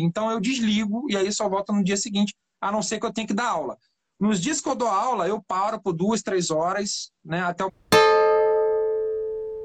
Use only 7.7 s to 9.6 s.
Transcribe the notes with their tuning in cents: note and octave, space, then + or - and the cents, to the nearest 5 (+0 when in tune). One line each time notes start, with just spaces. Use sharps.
A4 -10 C5 +30 D#5 -15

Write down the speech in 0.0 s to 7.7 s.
Então eu desligo e aí só volto no dia seguinte, a não ser que eu tenha que dar aula. Nos dias que eu dou aula, eu paro por duas, três horas, né, até o